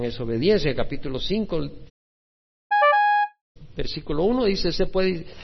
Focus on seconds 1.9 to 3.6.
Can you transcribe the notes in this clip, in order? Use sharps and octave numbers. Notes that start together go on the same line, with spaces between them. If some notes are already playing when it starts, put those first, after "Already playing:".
G#5
D5
G#5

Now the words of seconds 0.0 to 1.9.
esa obediencia. El capítulo 5,